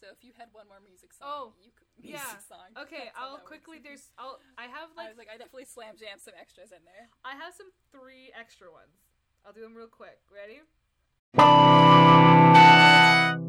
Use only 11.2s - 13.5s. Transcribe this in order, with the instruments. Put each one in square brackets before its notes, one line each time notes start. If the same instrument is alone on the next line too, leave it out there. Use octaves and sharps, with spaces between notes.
[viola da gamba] C3 E3 [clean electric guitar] D4 [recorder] B5
[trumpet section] E4 D#5 F#5 [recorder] A5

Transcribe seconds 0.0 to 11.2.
So if you had one more music song, Oh, you could, music yeah. song. Okay, I'll quickly. works. There's. I'll. I have like. I was like, I definitely slam jammed some extras in there. I have some three extra ones. I'll do them real quick. Ready?